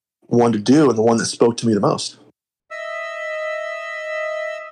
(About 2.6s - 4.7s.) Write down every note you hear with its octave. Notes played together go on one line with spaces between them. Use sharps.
D#5 E5 E6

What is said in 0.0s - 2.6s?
one to do and the one that spoke to me the most.